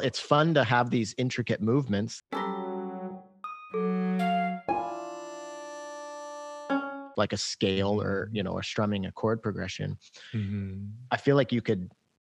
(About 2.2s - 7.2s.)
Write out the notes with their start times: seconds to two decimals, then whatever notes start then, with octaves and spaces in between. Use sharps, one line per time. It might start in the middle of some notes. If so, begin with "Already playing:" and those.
2.32 F#3 G3 C#4 G4 A4 B4 A#5 C6
3.44 D#6
3.74 F#3 A4
4.19 F5
4.69 D4 E4 F4 G#5
6.70 C#4